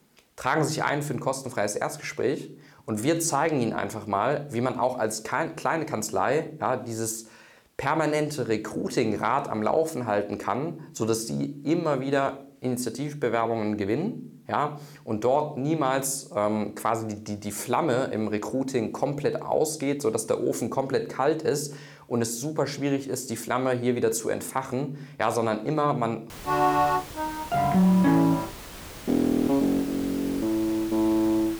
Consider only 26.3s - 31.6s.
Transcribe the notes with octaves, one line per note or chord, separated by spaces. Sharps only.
D3 D4 F#4
D#4
C#2 F#2 D3 G3 F5
A2 F#3 G3
E3 C#4
E1
C#3
F#1
F#1
A2
A2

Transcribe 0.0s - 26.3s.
tragen sich ein für ein kostenfreies Erstgespräch und wir zeigen Ihnen einfach mal, wie man auch als kleine Kanzlei ja, dieses permanente Recruiting-Rad am Laufen halten kann, sodass Sie immer wieder Initiativbewerbungen gewinnen ja, und dort niemals ähm, quasi die, die, die Flamme im Recruiting komplett ausgeht, sodass der Ofen komplett kalt ist und es super schwierig ist, die Flamme hier wieder zu entfachen, ja, sondern immer man